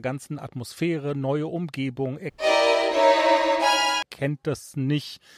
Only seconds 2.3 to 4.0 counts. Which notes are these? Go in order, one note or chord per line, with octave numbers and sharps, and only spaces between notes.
E4 G4 A#4 D5 D#5
D#4 E4 C#5
G#5 B5 F6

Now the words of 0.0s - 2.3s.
ganzen Atmosphäre, neue Umgebung, er